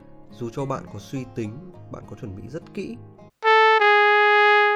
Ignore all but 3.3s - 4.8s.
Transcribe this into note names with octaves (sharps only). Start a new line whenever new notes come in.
A4
G#4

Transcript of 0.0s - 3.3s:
Dù cho bạn có suy tính, bạn có chuẩn bị rất kỹ